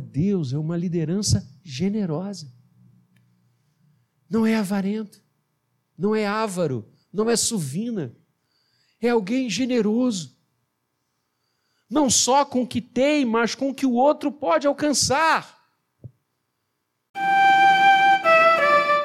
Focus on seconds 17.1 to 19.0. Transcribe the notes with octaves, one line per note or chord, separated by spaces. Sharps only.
G5
E5
D5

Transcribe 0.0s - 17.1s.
Deus é uma liderança generosa. Não é avarento, não é ávaro, não é suvina. É alguém generoso não só com o que tem, mas com o que o outro pode alcançar.